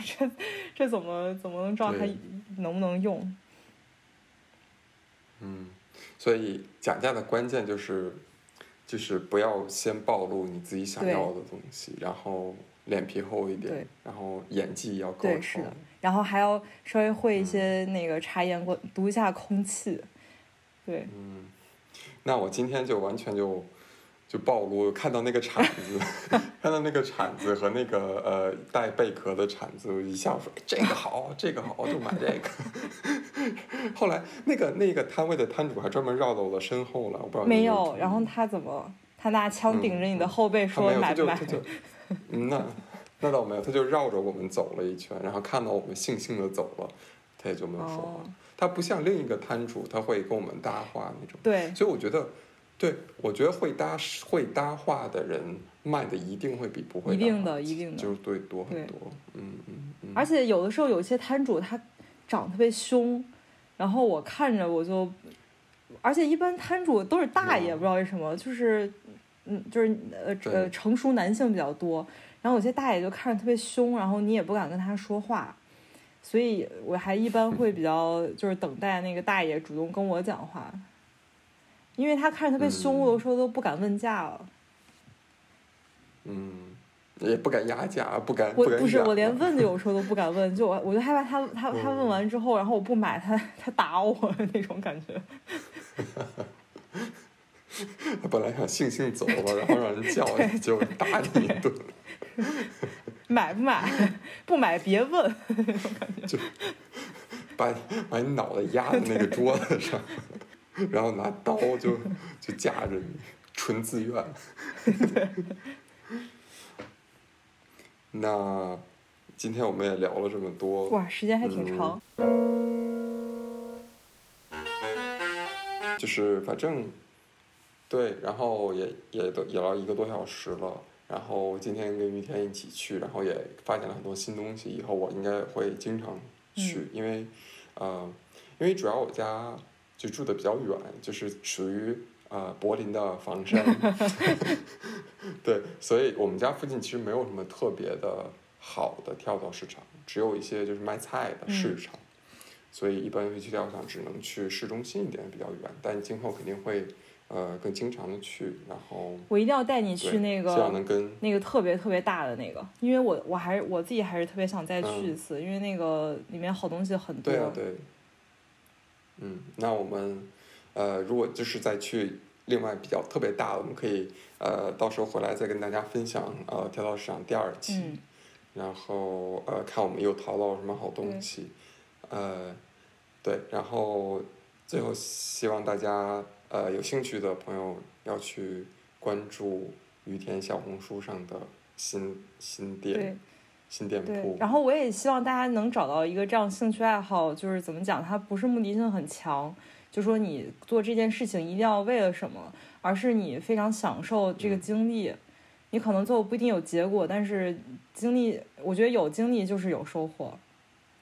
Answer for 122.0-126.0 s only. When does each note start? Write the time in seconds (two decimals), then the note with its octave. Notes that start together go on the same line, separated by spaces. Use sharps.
122.18 A#3 B4 C#5 E5 F5
124.52 D#2
124.65 A#4
124.82 A2
124.95 B3
125.19 F3
125.46 G4
125.81 G#3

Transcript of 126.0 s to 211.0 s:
就是反正对，然后也也都也聊一个多小时了。然后今天跟于天一起去，然后也发现了很多新东西。以后我应该会经常去，嗯因为呃，因为主要我家就住的比较远，就是属于呃柏林的房 山，对，所以我们家附近其实没有什么特别的好的跳蚤市场，只有一些就是卖菜的市场。所以一般会去跳蚤市场只能去市中心一点，比较远。但今后肯定会呃更经常的去，然后我一定要带你去那希望个能跟那个特别特别大的那个，因为我我还是我自己还是特别想再去一次，因为那个里面好东西很多。对啊对，嗯，那我们呃如果就是再去另外比较特别大的，我们可以呃到时候回来再跟大家分享呃跳蚤市场第二期，嗯，然后呃看我们又淘到什么好东西，呃对，然后最后希望大家呃有兴趣的朋友要去关注雨田小红书上的新新店新店铺，，然后我也希望大家能找到一个这样兴趣爱好，就是怎么讲，它不是目的性很强，就说你做这件事情一定要为了什么，而是你非常享受这个嗯经历。你可能最后不一定有结果，但是经历，我觉得有经历就是有收获。